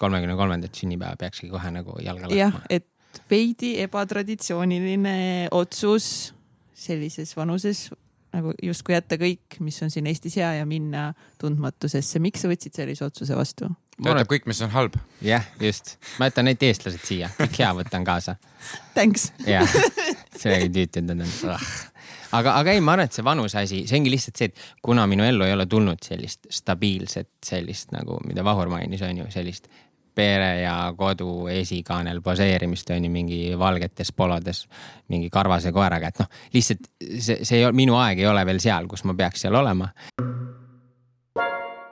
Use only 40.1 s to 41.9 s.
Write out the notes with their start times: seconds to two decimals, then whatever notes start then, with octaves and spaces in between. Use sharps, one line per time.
40.19 B2
41.36 A#4 C#5 F5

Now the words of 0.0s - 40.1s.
kolmekümne kolmandat sünnipäeva peakski kohe nagu jalga laskma. jah, et veidi ebatraditsiooniline otsus sellises vanuses nagu justkui jätta kõik, mis on siin Eestis hea ja minna tundmatusesse. miks sa võtsid sellise otsuse vastu? Töötab kõik, mis on halb. jah, just. ma jätan need eestlased siia, kõik hea võtan kaasa. Thanks. jah, sellega tüütud on. aga, aga ei, ma arvan, et see vanuse asi, see ongi lihtsalt see, et kuna minu ellu ei ole tulnud sellist stabiilset, sellist nagu, mida Vahur mainis, on ju, sellist pere ja kodu esikaanel poseerimist on ju mingi valgetes polodes mingi karvase koeraga, et noh, lihtsalt see, see ei ole, minu aeg ei ole veel seal, kus ma peaks seal olema.